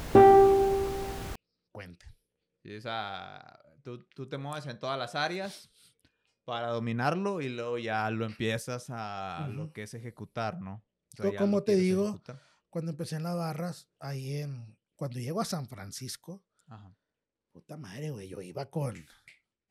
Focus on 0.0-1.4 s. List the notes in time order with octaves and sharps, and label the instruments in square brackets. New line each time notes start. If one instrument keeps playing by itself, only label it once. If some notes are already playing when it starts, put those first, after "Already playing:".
[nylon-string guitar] G4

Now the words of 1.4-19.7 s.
cuenten. Sí, o sea, tú, tú te mueves en todas las áreas para dominarlo y luego ya lo empiezas a lo que es ejecutar, ¿no? O como te digo, ejecutar. cuando empecé en las barras, ahí en. Cuando llego a San Francisco, Ajá. puta madre, güey, yo iba con.